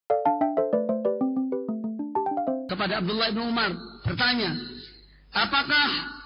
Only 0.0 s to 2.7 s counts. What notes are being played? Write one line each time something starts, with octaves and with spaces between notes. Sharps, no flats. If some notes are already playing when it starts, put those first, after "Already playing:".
A4 D5 F5
D4 F5 A5
D4 E5 G5
A4 C5 E5
A3 B4 D5
A3 C5 E5
G4 B4 D5
C4
C4
G4 B4
A3
A3
D4
G4 A5
D4 G5
F5
C4 C5 E5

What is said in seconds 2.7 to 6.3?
kepada Abdullah bin Umar, bertanya, apakah